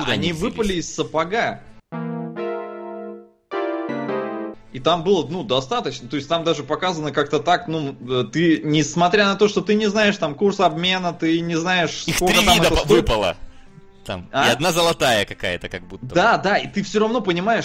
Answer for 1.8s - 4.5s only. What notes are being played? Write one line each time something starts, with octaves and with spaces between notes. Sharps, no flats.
E3 A#3
G#3 F4 A#4 E5
E4 F4 G4 A#4 D5
C#3 A#3 D4 B4 B6
G#3 A3 E4 G4 C5 D#5